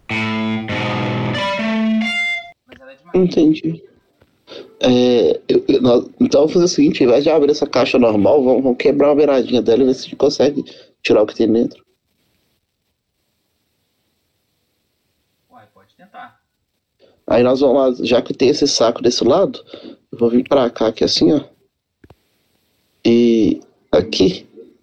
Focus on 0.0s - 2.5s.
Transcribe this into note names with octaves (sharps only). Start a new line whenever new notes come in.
A2
G#2 B2
D5 B5
A3
F5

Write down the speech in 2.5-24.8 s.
Mas ela é de madeira. Entendi. É, eu- nós- então vamos fazer o seguinte, ao invés de abrir essa caixa normal, vamos, vamos quebrar uma beiradinha dela e ver se a gente consegue tirar o que tem dentro. Uai, pode tentar. Aí nós vamos lá, já que tem esse saco desse lado, eu vou vir pra cá aqui assim, ó. E aqui.